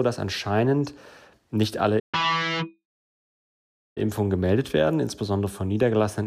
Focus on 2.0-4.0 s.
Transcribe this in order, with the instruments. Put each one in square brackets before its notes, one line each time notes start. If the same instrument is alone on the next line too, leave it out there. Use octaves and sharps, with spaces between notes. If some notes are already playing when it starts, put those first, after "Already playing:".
[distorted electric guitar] E3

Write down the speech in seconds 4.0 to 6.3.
Impfungen gemeldet werden, insbesondere von niedergelassenen